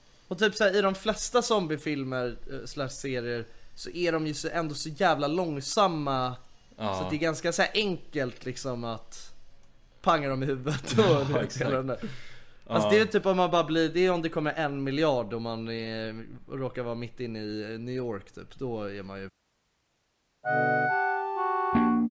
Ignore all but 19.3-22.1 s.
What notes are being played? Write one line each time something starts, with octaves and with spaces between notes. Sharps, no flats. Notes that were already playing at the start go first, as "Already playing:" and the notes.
B2 D3 D#5 F#5
G4 A5
F#4
A#3 D4